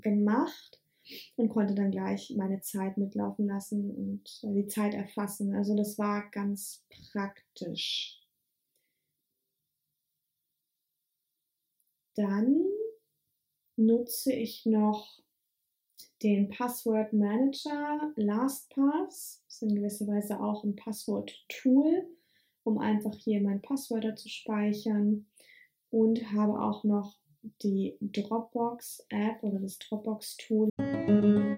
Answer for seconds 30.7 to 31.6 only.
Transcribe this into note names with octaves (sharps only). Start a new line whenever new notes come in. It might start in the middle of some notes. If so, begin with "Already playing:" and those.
C#4
E4
G#3
G#3
C#4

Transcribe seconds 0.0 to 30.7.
gemacht und konnte dann gleich meine Zeit mitlaufen lassen und die Zeit erfassen. Also das war ganz praktisch. Dann nutze ich noch den Password Manager LastPass. Ist in gewisser Weise auch ein Passwort-Tool, um einfach hier meine Passwörter zu speichern. Und habe auch noch die Dropbox-App oder das Dropbox-Tool